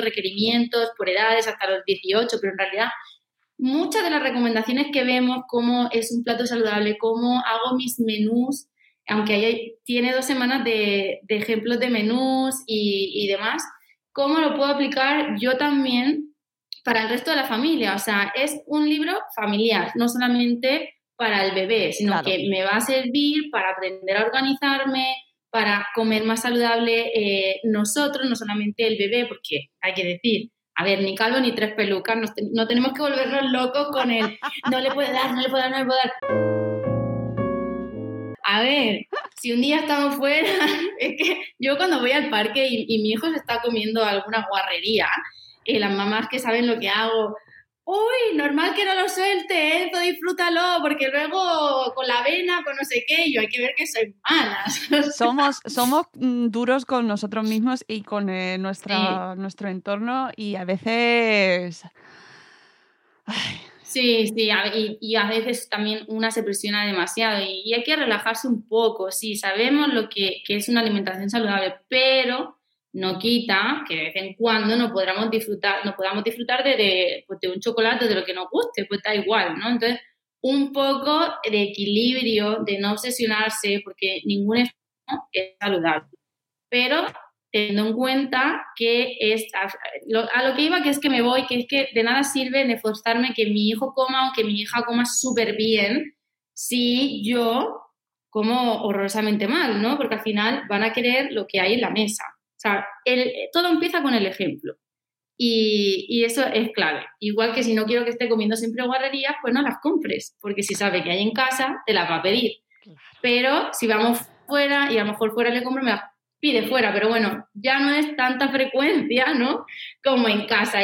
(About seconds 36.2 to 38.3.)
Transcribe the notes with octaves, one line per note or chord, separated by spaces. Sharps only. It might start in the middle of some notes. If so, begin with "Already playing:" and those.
C#5
A2 A3 D#4 C5
C2 A#2 F3 C4 D#4 C#5
C2 C3 F#3 A#3 C#5
A2 A3 C4 D#4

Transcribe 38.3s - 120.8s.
A ver, si un día estamos fuera, es que yo cuando voy al parque y, mi hijo se está comiendo alguna guarrería, y las mamás que saben lo que hago, uy, normal que no lo suelte, eso disfrútalo, porque luego con la vena, con no sé qué, yo hay que ver que soy mala. Somos, somos mm, duros con nosotros mismos y con eh, nuestra, nuestro entorno y a veces Sí, sí, y, a veces también una se presiona demasiado y, hay que relajarse un poco, sí, sabemos lo que, es una alimentación saludable, pero no quita que de vez en cuando no podamos disfrutar, no podamos disfrutar de, pues, de, un chocolate de lo que nos guste, pues da igual, ¿no? Entonces, un poco de equilibrio, de no obsesionarse, porque ningún es saludable. Pero teniendo en cuenta que es, a lo que iba que es que me voy, que es que de nada sirve de forzarme que mi hijo coma o que mi hija coma súper bien si yo como horrorosamente mal, ¿no? Porque al final van a querer lo que hay en la mesa. O sea, todo empieza con el ejemplo. Y, eso es clave. Igual que si no quiero que esté comiendo siempre guarrerías, pues no las compres, porque si sabe que hay en casa, te las va a pedir. Pero si vamos fuera y a lo mejor fuera le compro, me las pide fuera, pero bueno, ya no es tanta frecuencia, ¿no? Como en casa.